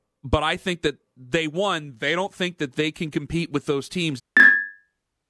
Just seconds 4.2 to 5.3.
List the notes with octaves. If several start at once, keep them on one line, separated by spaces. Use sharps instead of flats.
G#6 A6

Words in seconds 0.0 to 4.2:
but I think that they won. They don't think that they can compete with those teams.